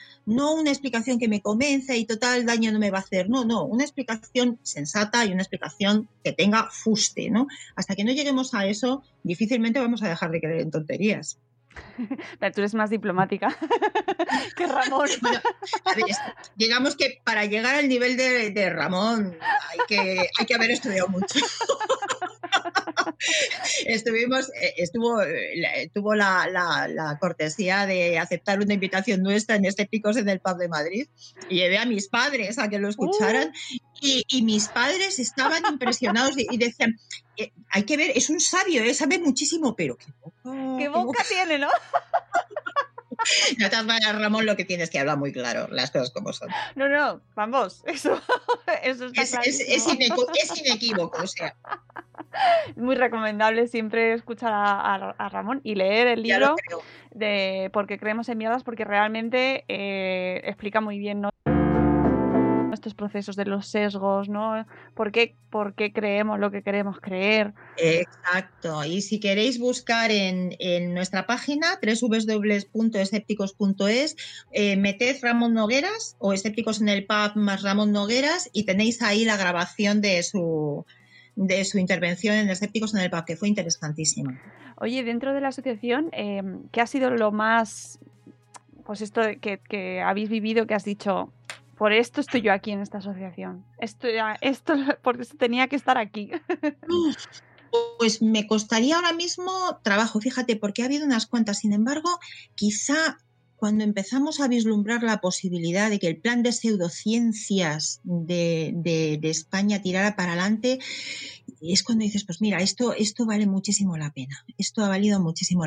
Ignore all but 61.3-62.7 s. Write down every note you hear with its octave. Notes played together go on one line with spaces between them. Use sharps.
D2 D3 F3
D2 D3 F3
B2 G3 C4 E4 A4
B2 G3 C4 E4 A4